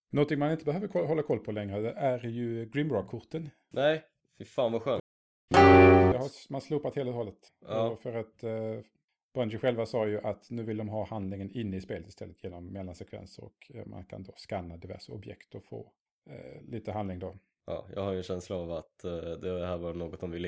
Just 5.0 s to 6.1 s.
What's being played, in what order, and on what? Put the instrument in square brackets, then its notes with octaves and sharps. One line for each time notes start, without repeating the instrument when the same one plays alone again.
[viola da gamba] F#2 [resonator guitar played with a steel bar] F#3 G3 G4